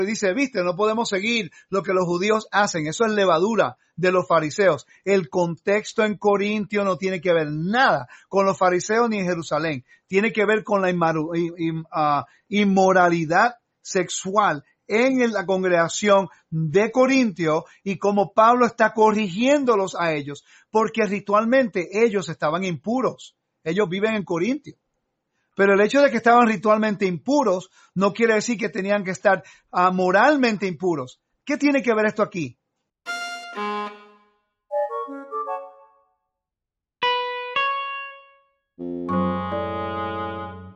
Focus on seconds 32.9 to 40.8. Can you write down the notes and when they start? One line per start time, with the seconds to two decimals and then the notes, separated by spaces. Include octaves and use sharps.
33.06 F5
33.55 G#3
34.71 D5 D#5 G#5
34.89 A#4 C#6
35.07 C#4
35.31 A4 D6
35.46 C#5 F#5 A5 C#6
37.03 B4
37.56 C#5
38.79 F2
39.09 F#2 G#3 C5 C#6
39.52 A2 D5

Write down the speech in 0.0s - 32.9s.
y dice, viste, no podemos seguir lo que los judíos hacen. Eso es levadura de los fariseos. El contexto en Corintio no tiene que ver nada con los fariseos ni en Jerusalén. Tiene que ver con la ah, inmoralidad sexual en la congregación de Corintio y como Pablo está corrigiéndolos a ellos, porque ritualmente ellos estaban impuros. Ellos viven en Corintio. Pero el hecho de que estaban ritualmente impuros no quiere decir que tenían que estar uh, moralmente impuros. ¿Qué tiene que ver esto aquí?